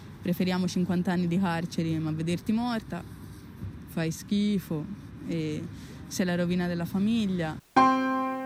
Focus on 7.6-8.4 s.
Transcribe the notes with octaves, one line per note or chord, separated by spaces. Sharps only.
C4 G5 C6